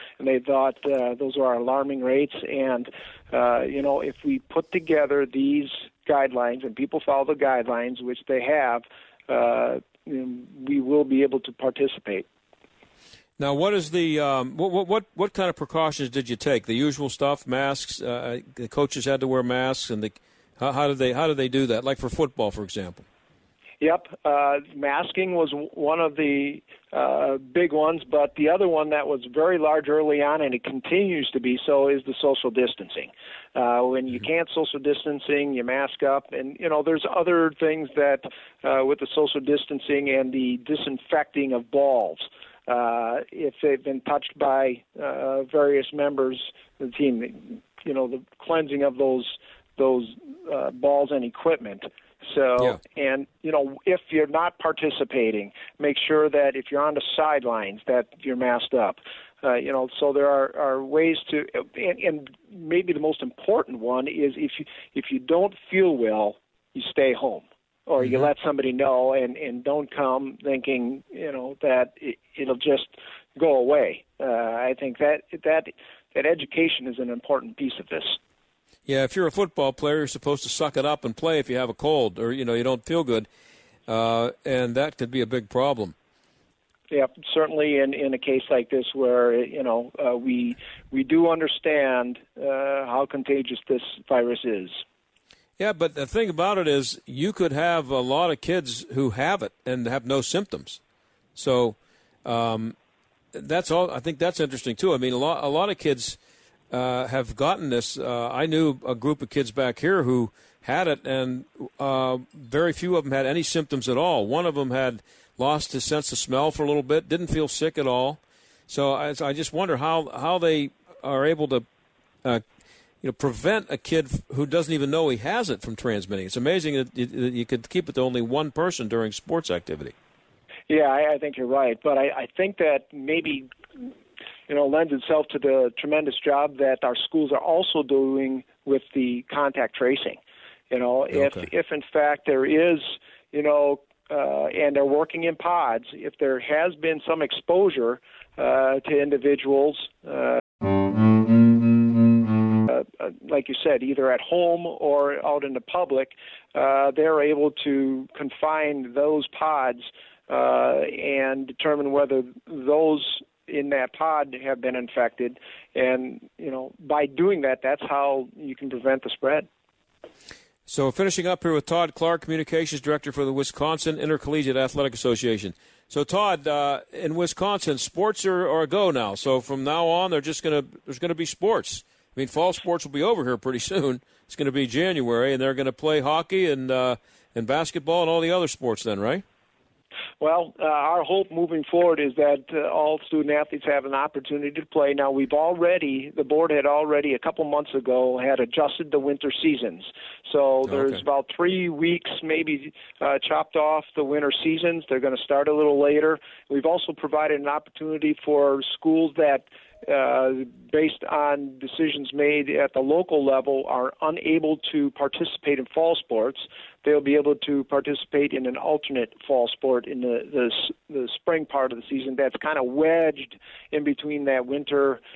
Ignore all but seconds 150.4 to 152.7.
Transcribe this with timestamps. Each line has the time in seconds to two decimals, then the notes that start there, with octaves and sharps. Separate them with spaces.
150.62 G2
150.94 A2
151.27 A#2
151.60 A#2
151.93 A#2
152.25 A2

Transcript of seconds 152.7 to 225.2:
uh, like you said, either at home or out in the public, uh, they're able to confine those pods uh, and determine whether those in that pod have been infected. And you know, by doing that, that's how you can prevent the spread. So, finishing up here with Todd Clark, Communications Director for the Wisconsin Intercollegiate Athletic Association. So, Todd, uh, in Wisconsin, sports are, are a go now. So, from now on, they're just going to there's going to be sports. I mean, fall sports will be over here pretty soon. It's going to be January, and they're going to play hockey and uh, and basketball and all the other sports. Then, right? Well, uh, our hope moving forward is that uh, all student athletes have an opportunity to play. Now, we've already, the board had already a couple months ago had adjusted the winter seasons. So there's Okay. about three weeks maybe uh, chopped off the winter seasons. They're going to start a little later. We've also provided an opportunity for schools that uh, based on decisions made at the local level, are unable to participate in fall sports, they'll be able to participate in an alternate fall sport in the the, the spring part of the season. That's kind of wedged in between that winter